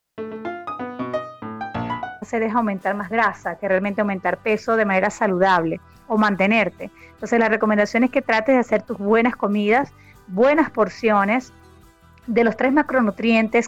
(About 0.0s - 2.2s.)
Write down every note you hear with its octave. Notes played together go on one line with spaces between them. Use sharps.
A3
A3
F4
D#6
B3
B2
D#5
A2
G5
A#1
B5
F#5